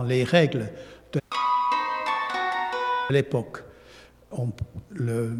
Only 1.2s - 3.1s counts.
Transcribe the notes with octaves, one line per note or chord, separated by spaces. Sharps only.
B5 C#6 D#6
D#4 C5 B5
A5 C#6
F#4 F#5
A#5
B4